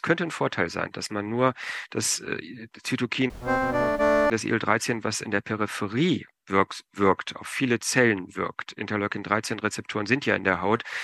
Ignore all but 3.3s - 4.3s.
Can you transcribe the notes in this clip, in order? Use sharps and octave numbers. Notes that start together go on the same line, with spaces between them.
B2
C4 C5
B2
D4 D5
A3
A3 D4 D5